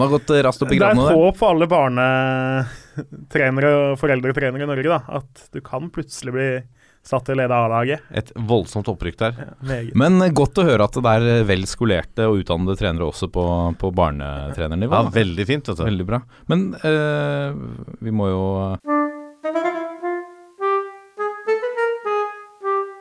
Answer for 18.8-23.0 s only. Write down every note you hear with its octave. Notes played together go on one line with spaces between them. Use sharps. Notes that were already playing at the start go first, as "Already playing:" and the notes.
D4
D#4
E4
F4
E4
F4
G4
G#4
A4
B4
A#4
G#4
G4